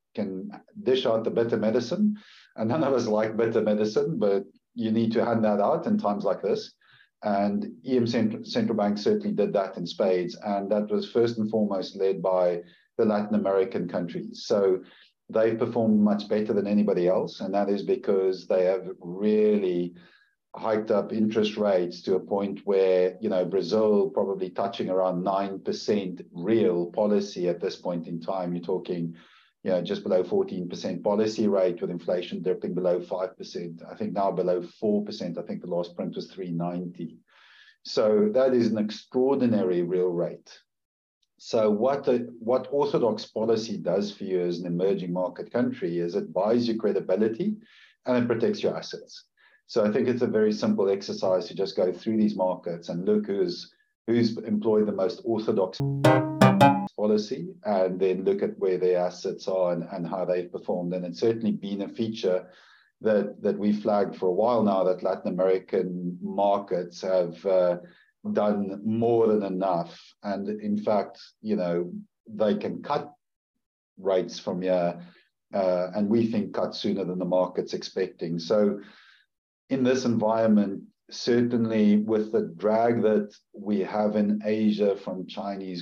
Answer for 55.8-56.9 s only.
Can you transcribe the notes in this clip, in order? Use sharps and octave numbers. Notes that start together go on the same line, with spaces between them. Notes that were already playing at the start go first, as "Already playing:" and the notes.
Already playing: C#3
C3 D#3 D#4
C3 D#3 G3
C#3